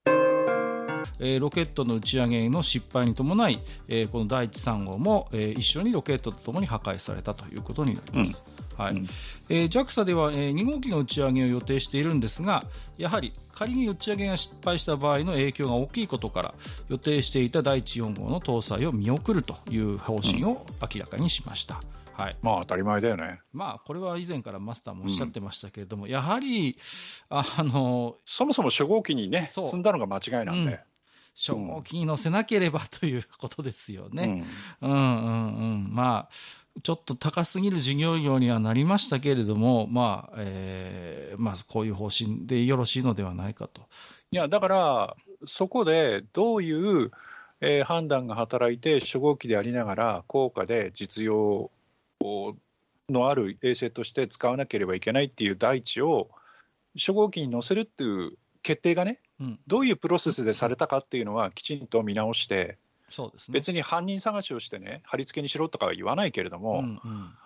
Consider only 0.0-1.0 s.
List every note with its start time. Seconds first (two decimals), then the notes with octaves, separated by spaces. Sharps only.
0.06 D#3 C5
0.47 A#3
0.88 D#3